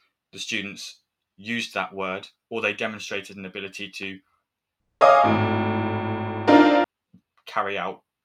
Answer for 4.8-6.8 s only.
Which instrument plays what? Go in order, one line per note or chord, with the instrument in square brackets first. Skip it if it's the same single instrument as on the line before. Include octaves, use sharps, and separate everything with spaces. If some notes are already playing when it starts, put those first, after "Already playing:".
[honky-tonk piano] C#5 D#5 F5 G#5 D6 D#6
G#1 A2
C4 D4 D#4 F4 A#4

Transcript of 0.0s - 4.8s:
the students used that word or they demonstrated an ability to